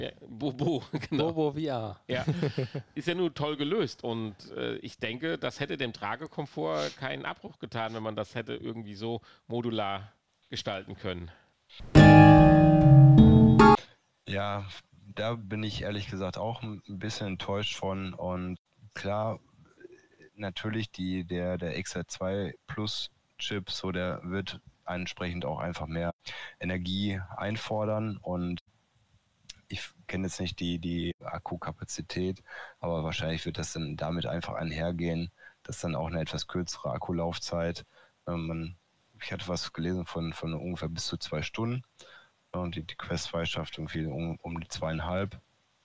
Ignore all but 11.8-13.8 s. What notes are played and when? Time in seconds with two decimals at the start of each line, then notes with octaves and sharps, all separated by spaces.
11.95 G#2 D#3 D5 G#5
12.38 F3
12.81 C#3
13.18 E2 B2 A3
13.59 A3 G#4 A5 C#6 F6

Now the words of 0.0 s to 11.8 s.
Mehr, Bobo, genau. Bobo VR. Ja, ist ja nur toll gelöst und äh, ich denke, das hätte dem Tragekomfort keinen Abbruch getan, wenn man das hätte irgendwie so modular gestalten können.